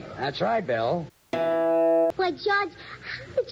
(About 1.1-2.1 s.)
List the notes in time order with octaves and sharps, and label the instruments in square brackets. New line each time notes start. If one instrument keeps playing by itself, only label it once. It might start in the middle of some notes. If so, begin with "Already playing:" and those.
[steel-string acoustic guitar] E3